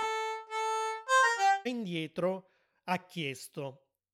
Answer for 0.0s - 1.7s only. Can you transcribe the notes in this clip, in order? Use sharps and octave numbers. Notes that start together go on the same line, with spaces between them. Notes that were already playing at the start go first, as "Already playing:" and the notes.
Already playing: A4
A4
C5
A#4
G4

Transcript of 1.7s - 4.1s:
indietro, ha chiesto